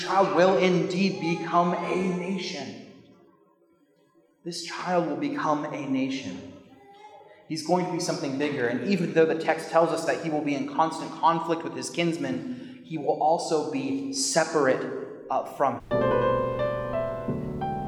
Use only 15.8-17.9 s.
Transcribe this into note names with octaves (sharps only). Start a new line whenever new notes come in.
C2 B2 A3 D5
C5
B4
C5
D5
E5
E1 D2 D3 F#3
G5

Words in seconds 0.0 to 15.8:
child will indeed become a nation. This child will become a nation. He's going to be something bigger. And even though the text tells us that he will be in constant conflict with his kinsmen, he will also be separate uh, from